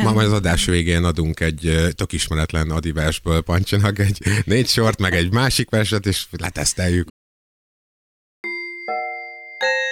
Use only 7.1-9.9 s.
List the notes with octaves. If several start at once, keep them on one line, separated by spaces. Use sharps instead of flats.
F4 C7
A#4 D#5 F#5
C5 G5 A5 G#6 A#6 E7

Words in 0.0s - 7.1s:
Ma majd az adás végén adunk egy tök ismeretlen adiversből Pancsinak egy négy sort, meg egy másik verset, és leteszteljük.